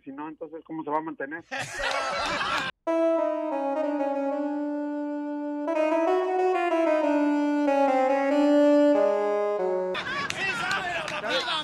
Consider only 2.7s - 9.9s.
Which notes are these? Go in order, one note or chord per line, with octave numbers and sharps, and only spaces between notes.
E4
D#4
C#4
D#4
D4
C#4
C#4
D4
E4
D#4
E4
F#4
F#4
F#4
F4
E4
D#4
D4
C#4
C4
C#4
D4
G#3
F#3